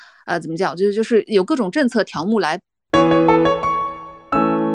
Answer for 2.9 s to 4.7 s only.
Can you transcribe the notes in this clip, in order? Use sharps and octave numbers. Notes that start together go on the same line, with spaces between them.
E3 B3 C#5
C#5
A4
C#5
C#6
E3 A3 C#4 E6